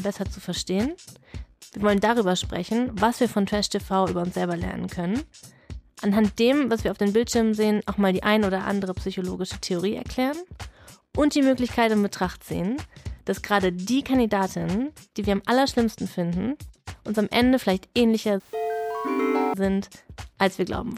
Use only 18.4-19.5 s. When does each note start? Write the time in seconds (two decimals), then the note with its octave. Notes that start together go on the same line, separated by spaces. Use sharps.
18.53 A4 F5
18.70 G6
18.90 B5 C#6
19.05 C4 C#4 D#4 G4 C6 D7
19.19 D4 A4 E6 C7
19.35 D5 F#5 G#5 A#5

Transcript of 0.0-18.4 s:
besser zu verstehen. Wir wollen darüber sprechen, was wir von Trash TV über uns selber lernen können. Anhand dem, was wir auf den Bildschirmen sehen, auch mal die ein oder andere psychologische Theorie erklären und die Möglichkeit in Betracht ziehen, dass gerade die Kandidatinnen, die wir am allerschlimmsten finden, uns am Ende vielleicht ähnlicher